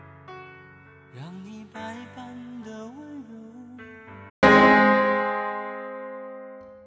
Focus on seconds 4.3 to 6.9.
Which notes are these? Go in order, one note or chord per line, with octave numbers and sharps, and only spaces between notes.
G#3 C4